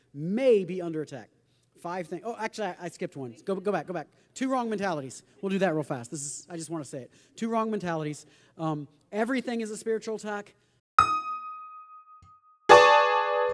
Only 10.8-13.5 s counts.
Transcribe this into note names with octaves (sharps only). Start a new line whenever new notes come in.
D#6
G#4 B4 D5 G#5 A5 C#6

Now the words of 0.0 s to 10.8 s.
may be under attack. Five things. Oh, actually, I, I, skipped one. Go, go back, go back. Two wrong mentalities. We'll do that real fast. This is, I just want to say it. Two wrong mentalities. Um, everything is a spiritual attack,